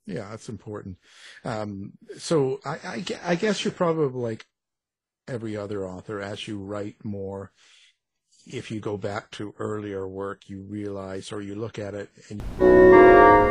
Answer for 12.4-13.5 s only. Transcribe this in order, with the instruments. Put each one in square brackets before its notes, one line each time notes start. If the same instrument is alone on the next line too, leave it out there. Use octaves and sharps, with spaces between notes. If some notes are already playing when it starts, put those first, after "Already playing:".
[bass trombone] B1 [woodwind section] C#4 E4 F#4
[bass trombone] G#2 [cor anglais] A#3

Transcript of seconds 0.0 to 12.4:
Yeah, that's important. Um, so I, I, I guess you're probably like every other author as you write more. If you go back to earlier work, you realize or you look at it and